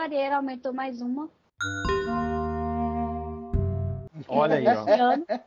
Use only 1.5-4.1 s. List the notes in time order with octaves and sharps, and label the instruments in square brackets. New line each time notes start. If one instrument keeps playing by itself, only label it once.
[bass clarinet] G2 [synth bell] F6 F#6
[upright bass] D#2 [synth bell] G4 C6
[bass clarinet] A#3
[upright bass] F#2 [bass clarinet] C3